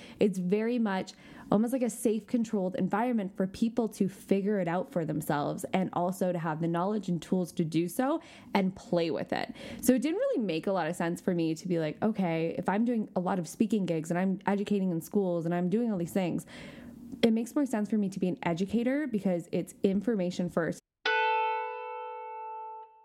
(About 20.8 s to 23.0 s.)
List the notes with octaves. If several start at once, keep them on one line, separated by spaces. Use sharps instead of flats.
A4 B4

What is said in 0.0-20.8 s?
It's very much almost like a safe, controlled environment for people to figure it out for themselves and also to have the knowledge and tools to do so and play with it. So it didn't really make a lot of sense for me to be like, okay, if I'm doing a lot of speaking gigs and I'm educating in schools and I'm doing all these things, it makes more sense for me to be an educator because it's information first.